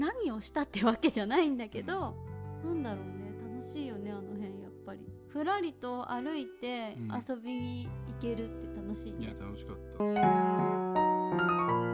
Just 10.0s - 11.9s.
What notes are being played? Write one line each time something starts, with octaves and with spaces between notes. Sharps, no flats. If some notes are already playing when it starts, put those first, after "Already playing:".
Already playing: G#3
F#5
F#3 G#5
F#3
D#4 A#5
F3
F6
D#6
C#6
A#2 B5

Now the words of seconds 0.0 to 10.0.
何をしたってわけじゃないんだけど、なんだろうね。楽しいよねあの辺やっぱりふらりと歩いてうん。遊びに行けるって楽しいいやね、楽しかったな。